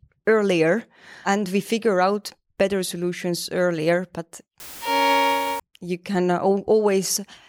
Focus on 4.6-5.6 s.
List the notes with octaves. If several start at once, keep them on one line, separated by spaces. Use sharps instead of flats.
C#4 A#4